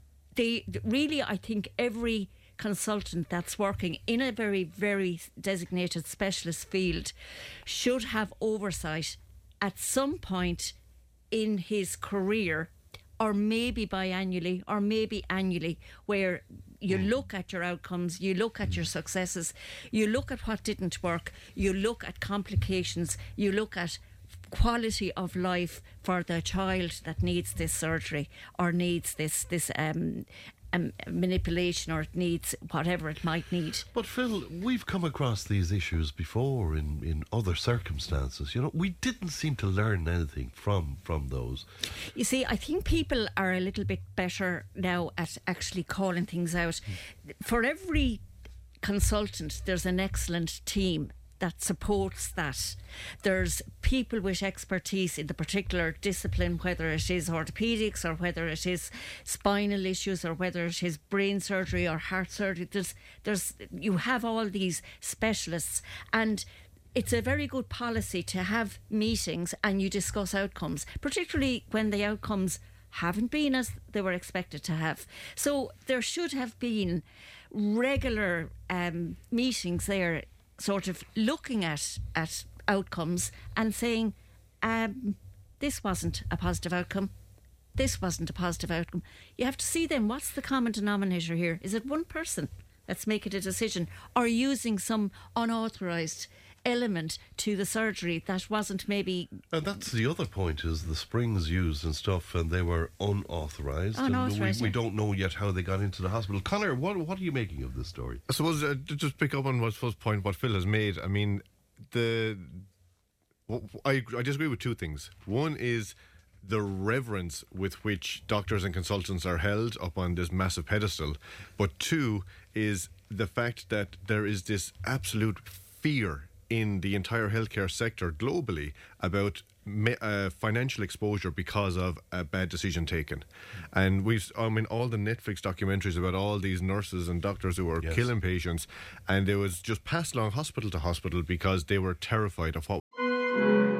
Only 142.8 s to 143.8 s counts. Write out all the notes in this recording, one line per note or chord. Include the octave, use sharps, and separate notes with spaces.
B3 B4 C6
C#3 F#3 G#3